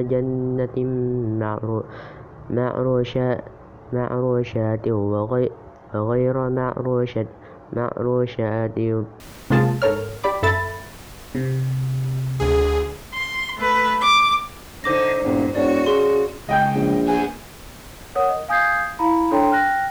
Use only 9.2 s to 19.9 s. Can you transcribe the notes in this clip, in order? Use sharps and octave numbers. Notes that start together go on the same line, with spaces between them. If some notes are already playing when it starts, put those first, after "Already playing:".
C3 G#3 A#3 F4 G#4 A5
G#2 A4 A#4 C#5 F6
G4 D5 B5 D6
F#2 A4 E5 B5 A6
C3
D2 G#4
C6
A3 B4
D6
D3 D#4 C5 D6 A#6
E1 G2 A#2
E1 F#4 C#5 D5
C#3 C6
C#2 D#5 G5 G6
A#1
B3 G#4 G#5
A#4 C#5 F#5 D#6
D#5
F5 G#5 D#6 G6 G#6 C7
E4 F5 A#5 B5
D4 A4 C#5 G5 A#5 C6
G5 F6 F#6 A#6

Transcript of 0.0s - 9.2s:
جنة معروشات معروشات وغير معروشات معروشات